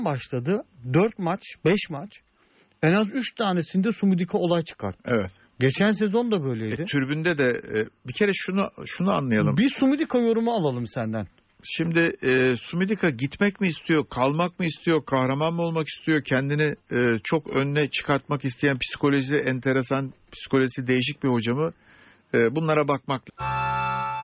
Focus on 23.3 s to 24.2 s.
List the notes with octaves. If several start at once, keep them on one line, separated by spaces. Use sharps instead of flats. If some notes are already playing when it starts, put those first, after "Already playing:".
C2 F4 G4 C#5 A5 E6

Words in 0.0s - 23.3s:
başladı. 4 maç, 5 maç. En az 3 tanesinde Sumudika olay çıkarttı. Evet. Geçen sezon da böyleydi. E, türbünde de e, bir kere şunu şunu anlayalım. Bir Sumudika yorumu alalım senden. Şimdi e, Sumidika gitmek mi istiyor, kalmak mı istiyor, kahraman mı olmak istiyor, kendini e, çok önüne çıkartmak isteyen psikolojisi enteresan, psikolojisi değişik bir hoca mı? E, bunlara bakmak